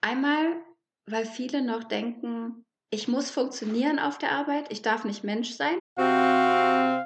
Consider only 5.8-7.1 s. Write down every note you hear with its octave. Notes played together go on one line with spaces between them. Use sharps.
C3 C4 F#4 F5